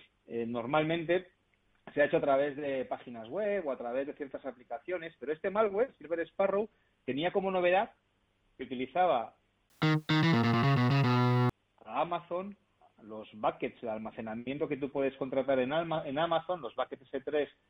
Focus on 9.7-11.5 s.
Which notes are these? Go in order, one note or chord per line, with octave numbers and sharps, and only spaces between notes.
D#3
D#3
E3
A#2
A#2
A#2
C#3
B2
C#3
B2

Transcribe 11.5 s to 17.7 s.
a Amazon los buckets de almacenamiento que tú puedes contratar en, en Amazon, los buckets S3